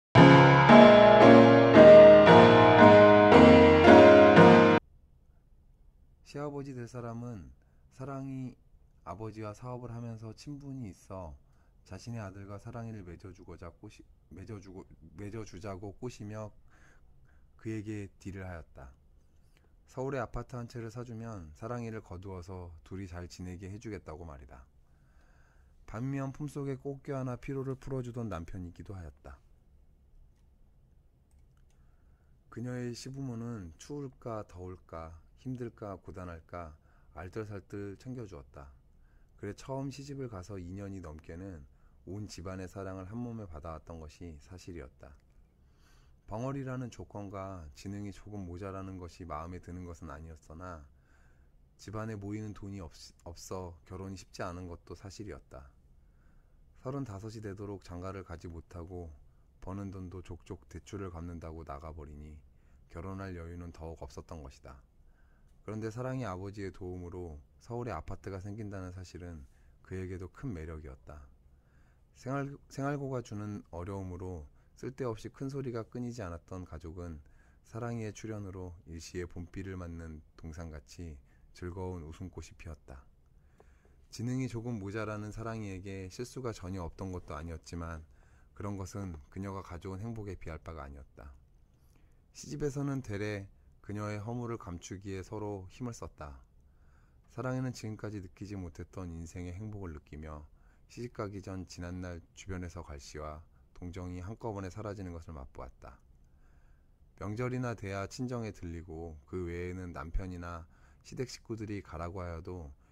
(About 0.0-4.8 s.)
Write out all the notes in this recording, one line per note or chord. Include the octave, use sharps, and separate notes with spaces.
C#2 C#3 F3
A#1 A#2 G#3
A#2 A#3 C#4 F4
D#2 D#3 G#3 D#4
A#1 G#2 F3 A#3
G#2 G#3 D#4
F2 D#3 A#3
G#2 G#3 C#4 F4
G#2 F3 A#3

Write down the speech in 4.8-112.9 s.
시아버지 될 사람은 사랑이 아버지와 사업을 하면서 친분이 있어 자신의 아들과 사랑이를 맺어주고자 꼬시, 맺어주고, 맺어주자고 꼬시며 그에게 딜을 하였다. 서울에 아파트 한 채를 사주면 사랑이를 거두어서 둘이 잘 지내게 해주겠다고 말이다. 반면 품속에 꼭 껴안아 피로를 풀어주던 남편이기도 하였다. 그녀의 시부모는 추울까 더울까 힘들까 고단할까 알뜰살뜰 챙겨주었다. 그래 처음 시집을 가서 2년이 넘게는 온 집안의 사랑을 한 몸에 받아왔던 것이 사실이었다. 벙어리라는 조건과 지능이 조금 모자라는 것이 마음에 드는 것은 아니었으나 집안에 모이는 돈이 없, 없어 결혼이 쉽지 않은 것도 사실이었다. 서른다섯이 되도록 장가를 가지 못하고 버는 돈도 족족 대출을 갚는다고 나가버리니 결혼할 여유는 더욱 없었던 것이다. 그런데 사랑이 아버지의 도움으로 서울에 아파트가 생긴다는 사실은 그에게도 큰 매력이었다. 생활, 생활고가 주는 어려움으로 쓸데없이 큰 소리가 끊이지 않았던 가족은 사랑이의 출연으로 일시에 봄비를 맞는 동상같이 즐거운 웃음꽃이 피었다. 지능이 조금 모자라는 사랑이에게 실수가 전혀 없던 것도 아니었지만 그런 것은 그녀가 가져온 행복에 비할 바가 아니었다. 시집에서는 대래 그녀의 허물을 감추기에 서로 힘을 썼다. 사랑에는 지금까지 느끼지 못했던 인생의 행복을 느끼며 시집가기 전 지난날 주변에서 갈시와 동정이 한꺼번에 사라지는 것을 맛보았다. 명절이나 대야 친정에 들리고 그 외에는 남편이나 시댁 식구들이 가라고 하여도